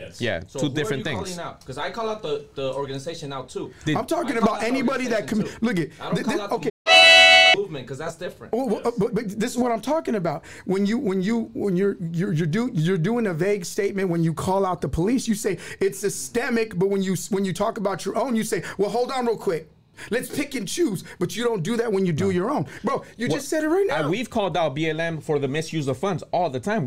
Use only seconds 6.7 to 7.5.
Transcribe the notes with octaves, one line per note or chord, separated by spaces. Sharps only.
E5 F#5